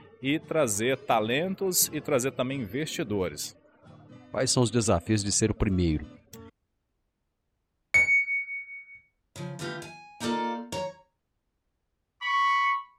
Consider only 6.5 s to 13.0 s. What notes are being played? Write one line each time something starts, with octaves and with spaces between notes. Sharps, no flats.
C#7
C#3 F3
D3 E3 A3 F4 G4
G#5
A#3 D#4 F4 A4 D5 F5
C#5 A#5
B5 C#6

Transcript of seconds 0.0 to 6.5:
e trazer talentos e trazer também investidores. Quais são os desafios de ser o primeiro?